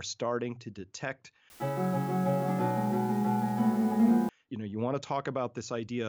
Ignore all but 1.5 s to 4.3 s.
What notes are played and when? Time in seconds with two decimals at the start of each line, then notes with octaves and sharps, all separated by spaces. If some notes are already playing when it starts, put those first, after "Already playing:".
1.60 C#3 E4
1.76 F#3
1.94 C#3
2.09 F#3
2.25 C#3
2.42 F#3
2.48 D4
2.58 B2 D#4
2.75 G#3
2.92 B2
3.09 G#3
3.24 B2
3.41 G#3
3.57 A2 B3
3.73 A2
3.82 B3
3.90 G#3
3.99 A#3
4.07 F3 B3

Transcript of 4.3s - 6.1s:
You know, you want to talk about this idea